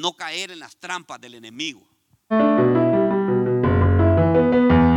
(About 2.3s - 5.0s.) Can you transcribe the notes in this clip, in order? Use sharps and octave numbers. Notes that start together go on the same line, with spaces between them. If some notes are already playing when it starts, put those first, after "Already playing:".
Already playing: A3
D4
B2
E4
G3
G3
B2
B2
F#1
F#1
E4
E3
B3
B3
E2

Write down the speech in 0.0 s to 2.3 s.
no caer en las trampas del enemigo.